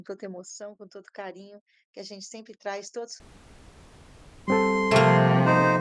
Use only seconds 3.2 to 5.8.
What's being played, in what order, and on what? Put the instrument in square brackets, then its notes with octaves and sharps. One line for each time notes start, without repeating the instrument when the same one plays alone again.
[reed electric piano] G3 C4 A4 [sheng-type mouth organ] C6
[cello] C3 F3 [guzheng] A3 A#3
[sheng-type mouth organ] D#4 C5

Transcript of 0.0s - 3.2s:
toda emoção, com todo carinho que a gente sempre traz todos